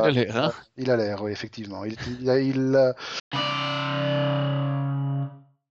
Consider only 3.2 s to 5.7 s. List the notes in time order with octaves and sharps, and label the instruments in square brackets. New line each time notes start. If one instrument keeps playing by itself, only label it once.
[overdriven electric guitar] C#3 D5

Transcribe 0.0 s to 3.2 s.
Il a l'air, hein. Il a l'air, oui, effectivement. Il, il,